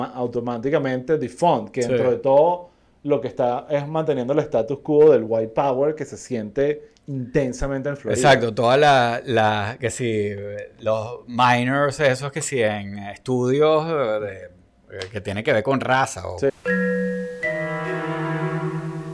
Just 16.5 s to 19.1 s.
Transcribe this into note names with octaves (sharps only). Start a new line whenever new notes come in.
F#3 B4 G#6 A#6
D#3 E3 D#5 B6
F#4